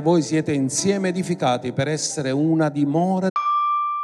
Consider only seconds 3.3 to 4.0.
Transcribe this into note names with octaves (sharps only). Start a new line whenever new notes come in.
D6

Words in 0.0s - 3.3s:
voi siete insieme edificati per essere una dimora